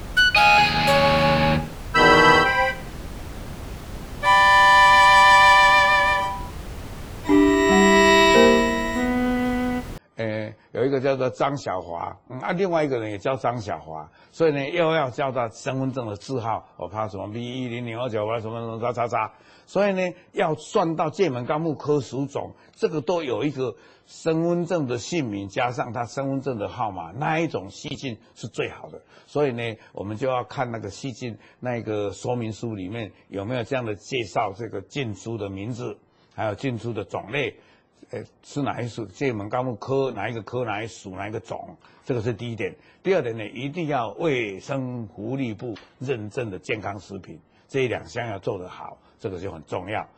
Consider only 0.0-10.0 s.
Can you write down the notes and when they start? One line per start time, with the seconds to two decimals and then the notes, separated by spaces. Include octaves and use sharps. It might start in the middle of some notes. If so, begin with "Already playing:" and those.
0.17 F#6
0.36 D#5 F5 G#5
0.58 D#2 G#4
0.87 C#5
1.95 E2 B2 D#3 B5 E6 G6
2.45 C5 G5 B5
4.24 D5 G5 B5
7.29 D4 E4 G4 A#6
7.69 G3 F#5
8.34 A#3 A#4 C5
8.95 B3